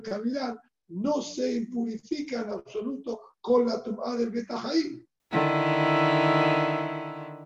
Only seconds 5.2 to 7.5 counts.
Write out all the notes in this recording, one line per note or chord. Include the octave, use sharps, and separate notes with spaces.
D3 D#3 E4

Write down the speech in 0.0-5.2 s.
cavidad, no se impurifica en absoluto con la tumba del Betajaí.